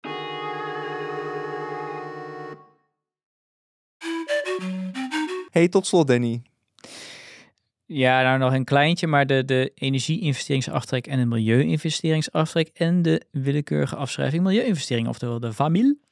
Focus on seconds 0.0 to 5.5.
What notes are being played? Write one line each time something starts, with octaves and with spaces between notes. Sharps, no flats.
D3 D#3 F#4 G#4
E4
D5
F#4
F#3
C4
D#4
F#4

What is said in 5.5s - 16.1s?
hey, tot slot Danny. Ja, nou nog een kleintje, maar de, de energie-investeringsaftrek en de milieu-investeringsaftrek en de willekeurige afschrijving milieu-investering, oftewel de VAMIL,